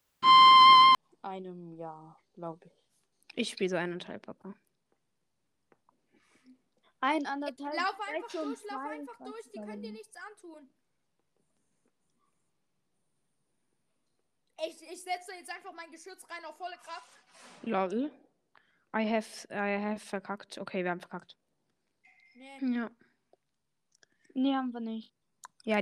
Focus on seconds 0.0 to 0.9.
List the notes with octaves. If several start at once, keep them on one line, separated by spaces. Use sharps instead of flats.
C6